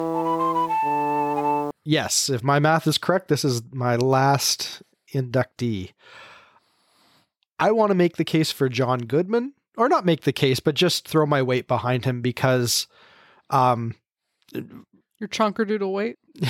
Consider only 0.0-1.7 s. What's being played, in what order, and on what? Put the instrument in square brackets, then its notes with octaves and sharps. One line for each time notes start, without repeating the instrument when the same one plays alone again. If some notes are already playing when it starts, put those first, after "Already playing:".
Already playing: [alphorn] E3
[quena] A5
B5
C6
B5
A5
[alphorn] D3
[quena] G#5
A5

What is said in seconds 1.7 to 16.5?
Yes, if my math is correct, this is my last inductee. I want to make the case for John Goodman, or not make the case, but just throw my weight behind him because, um, Your chunker doodle weight.